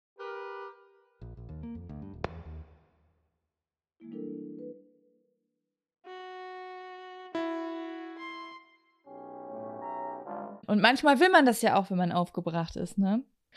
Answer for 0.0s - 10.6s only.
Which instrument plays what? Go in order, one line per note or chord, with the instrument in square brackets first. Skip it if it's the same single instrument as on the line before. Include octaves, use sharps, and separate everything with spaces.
[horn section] G4 A#4 B4
[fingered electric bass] A#1
A#1
D#2
A#3
F2
D2
G2
D#1
E2
D#2
[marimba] E3 G#3 A#3 E4
G3 D4 E4 A4 A#4
B4
[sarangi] F#4
[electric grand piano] E4 [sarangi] F#4
[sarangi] C6
[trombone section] B1 C#4 G4
[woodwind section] A2 A3
C#5 E5 A#5
[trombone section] A1 D3 F4 [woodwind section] E3 G3 G#3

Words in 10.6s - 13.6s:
Und manchmal will man das ja auch, wenn man aufgebracht ist, ne?